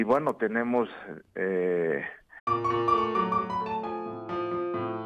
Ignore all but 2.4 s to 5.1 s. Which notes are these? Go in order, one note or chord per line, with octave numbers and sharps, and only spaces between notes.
A#2 D6
C#6
A#2
A3 D6
C#6
F#3 D6
D6
F#3
B5
A3
A5
F3 G#5
A2
F3
F3
A2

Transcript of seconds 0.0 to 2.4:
bueno, tenemos eh,